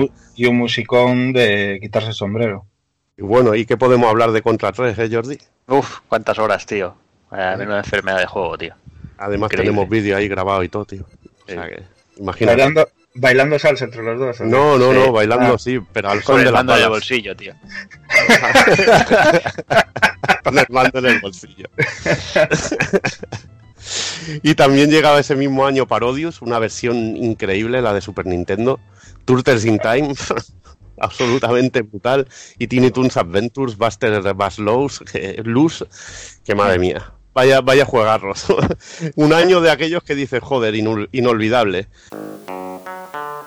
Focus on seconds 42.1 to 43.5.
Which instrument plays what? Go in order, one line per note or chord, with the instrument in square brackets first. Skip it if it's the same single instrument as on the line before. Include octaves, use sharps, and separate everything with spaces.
[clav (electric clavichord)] G#1
F#2
F#3
D3